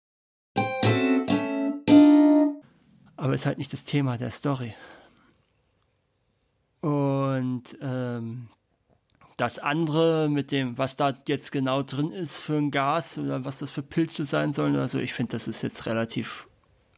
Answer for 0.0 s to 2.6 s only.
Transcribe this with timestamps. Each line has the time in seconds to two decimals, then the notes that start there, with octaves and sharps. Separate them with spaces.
0.56 C5 G5
0.83 C4 C#4 F#4 A4 E5
1.28 A3 C#4 E5
1.88 D4 D#4 F4 D#5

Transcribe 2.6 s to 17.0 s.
Aber ist halt nicht das Thema der Story. Und ähm, das andere mit dem, was da jetzt genau drin ist für ein Gas oder was das für Pilze sein sollen oder so, ich finde, das ist jetzt relativ